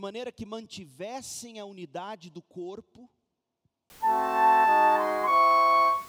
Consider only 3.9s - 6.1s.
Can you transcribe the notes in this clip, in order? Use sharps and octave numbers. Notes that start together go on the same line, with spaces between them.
A3 C4 F#4 A5
G#3 D#4 F#4
C6
C4 E4 C#6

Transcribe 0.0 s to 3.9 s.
maneira que mantivessem a unidade do corpo